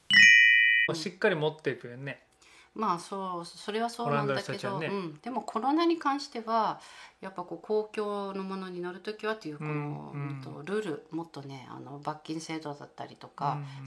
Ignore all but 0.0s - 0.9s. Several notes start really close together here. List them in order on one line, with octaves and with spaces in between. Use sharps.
F#7 B6 A#6 D#7 D7